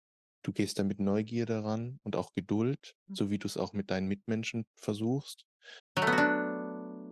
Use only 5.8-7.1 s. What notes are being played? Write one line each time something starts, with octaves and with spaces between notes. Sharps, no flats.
F#3
A3
B3
F#4
D4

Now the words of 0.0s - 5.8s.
du gehst da mit Neugierde ran und auch Geduld, Mhm. so wie du's auch mit deinen Mitmenschen versuchst.